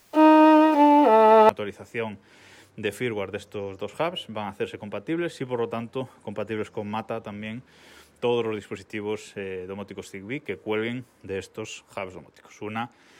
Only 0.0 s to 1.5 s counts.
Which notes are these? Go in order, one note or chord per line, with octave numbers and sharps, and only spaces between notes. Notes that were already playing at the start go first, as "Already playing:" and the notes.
D#4
D4
A3